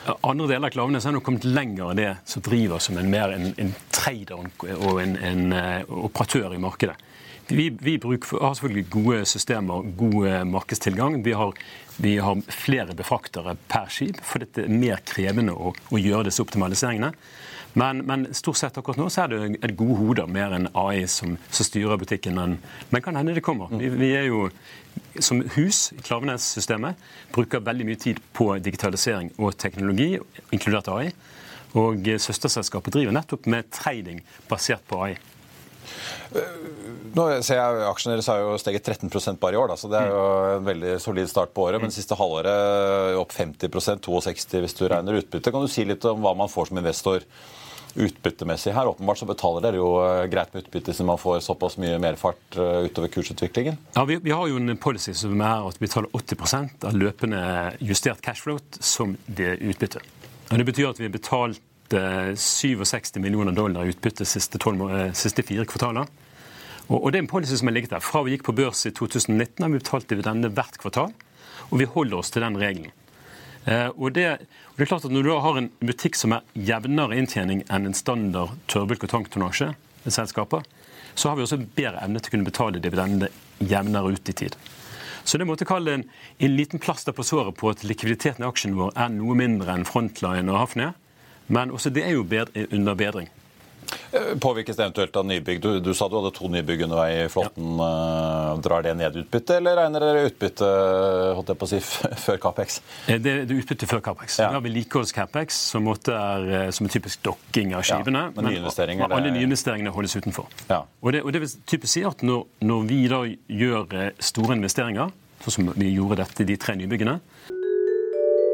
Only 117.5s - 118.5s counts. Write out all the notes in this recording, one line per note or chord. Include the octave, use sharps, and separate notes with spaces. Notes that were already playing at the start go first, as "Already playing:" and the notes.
Already playing: F#4
G#4
A4
D5
B4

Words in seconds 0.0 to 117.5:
Andre deler av Klaveness har kommet lenger enn det som driver som en mer en, en trader og en, en, en operatør i markedet. Vi, vi bruker, har selvfølgelig gode systemer, god markedstilgang. Vi har, vi har, flere befraktere per skip, for det er mer krevende å, å gjøre disse optimaliseringene. Men, men, stort sett akkurat nå så er det et gode hoder mer enn AI som, som styrer butikken. Men, men kan hende det kommer. Vi, vi er jo som hus Klaveness-systemet bruker veldig mye tid på digitalisering og teknologi, inkludert AI. Og søsterselskapet driver nettopp med trading basert på AI. Nå ser jeg Aksjene deres har jo steget 13 bare i år, da, så det er jo en veldig solid start på året. Men siste halvåret opp 50% 62 hvis du regner utbytte. Kan du si litt om hva man får som investor utbyttemessig her? Åpenbart så betaler dere jo eh, greit med utbytte siden man får såpass mye merfart fart utover kursutviklingen. Ja, vi, vi har jo en policy som er at vi betaler 80% av løpende justert cashfloat som det utbytte. Og det betyr at vi har betalt 67 millioner dollar i utbytte siste, 12, eh, siste fire kvartaler. Og, og, Det er en policy som har ligget der. Fra vi gikk på børs i 2019 har vi betalt dividende hvert kvartal, og vi holder oss til den regelen. Eh, og, det, og, det, er klart at Når du har en butikk som er jevnere inntjening enn en standard tørrbulk- og tanktonnasje, selskaper, så har vi også bedre evne til å kunne betale dividende jevnere ut i tid. Så det måtte kalle en, en liten plaster på såret på at likviditeten i aksjen vår er noe mindre enn Frontline og Hafnia. Men også det er jo bedre, under bedring. Eh, påvirkes det eventuelt av nybygg? Du, du, sa du hadde to nybygg under vei i flåten. Ja. Drar det ned utbytte, eller regner dere utbytte holdt jeg på å si, før Capex? Det, det er utbytte før Capex. Ja. Vi har vedlikeholds-Capex, som, er, som er typisk dokking av skipene. Ja, men, men alle nyinvesteringene holdes utenfor. Ja. Og, det, og det vil typisk si at når, når vi da gjør store investeringer, sånn som vi gjorde dette i de tre nybyggene,